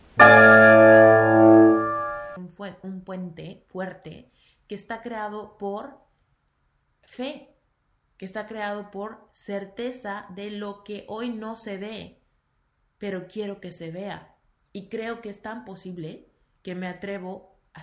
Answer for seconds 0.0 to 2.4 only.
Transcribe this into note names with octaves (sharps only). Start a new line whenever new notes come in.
A2 D5 F5 G#5